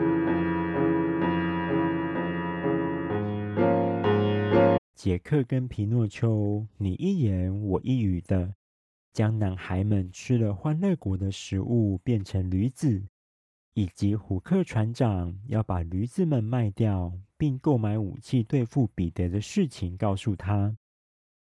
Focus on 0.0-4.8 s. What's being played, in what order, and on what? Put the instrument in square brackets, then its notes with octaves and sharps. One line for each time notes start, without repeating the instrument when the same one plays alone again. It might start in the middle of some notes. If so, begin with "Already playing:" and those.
Already playing: [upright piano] F2 C#3 E3
F2
C#3 E3
F2
C#3 E3
F2
C#3 E3
G#2
F3 A#3 C#4
G#2
F3 A#3 C#4